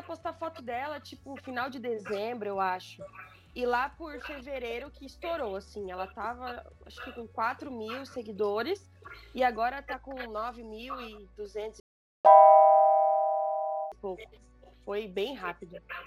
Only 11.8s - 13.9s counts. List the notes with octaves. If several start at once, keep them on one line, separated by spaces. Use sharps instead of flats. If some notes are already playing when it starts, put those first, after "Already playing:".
D#5 E5 G5 B5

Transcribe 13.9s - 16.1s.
e pouco. Foi bem rápido.